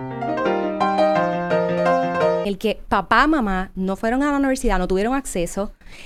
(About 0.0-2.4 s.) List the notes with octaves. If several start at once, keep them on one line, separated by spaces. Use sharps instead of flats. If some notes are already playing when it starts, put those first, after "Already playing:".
Already playing: C3 G4
A#3
F5
D#4 D#5
C5
G3 F4 A#4
D#4
G3 G5 C6
D#4 D#5 G5
F3 C5 F5
F3
F3 A#4 D#5
F3
D#5
C4 C5 F5
F3
C5
F3 A#4 D#5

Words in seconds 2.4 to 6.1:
el que papá, mamá no fueron a la universidad, no tuvieron acceso